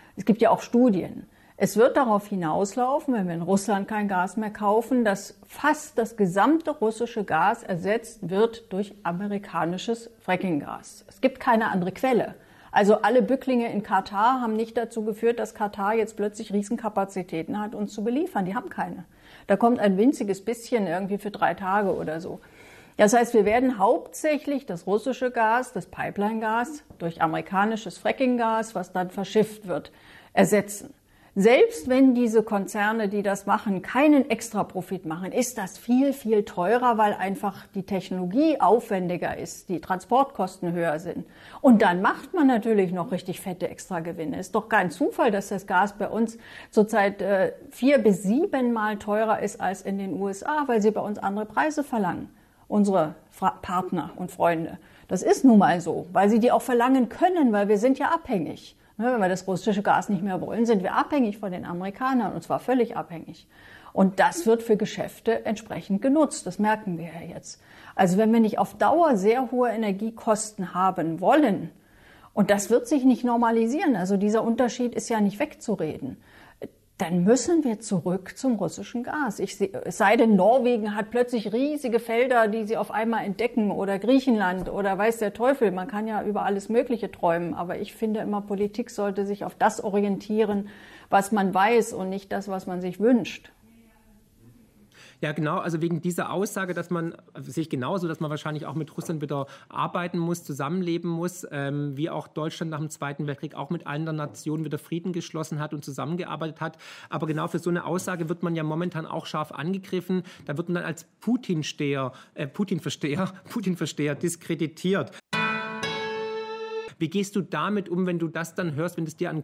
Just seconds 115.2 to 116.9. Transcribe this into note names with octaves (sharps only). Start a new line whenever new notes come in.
A3 B4
A4 C#5